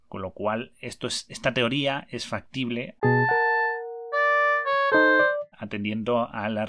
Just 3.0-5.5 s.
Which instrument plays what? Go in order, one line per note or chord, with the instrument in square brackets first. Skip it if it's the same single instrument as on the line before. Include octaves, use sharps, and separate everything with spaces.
[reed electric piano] B2 G#4 [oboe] A5
[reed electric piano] A#4 F#5
[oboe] D5
C#5
[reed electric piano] D#4 A4 [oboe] C5
[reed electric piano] D5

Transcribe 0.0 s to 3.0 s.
Con lo cual, esta teoría es factible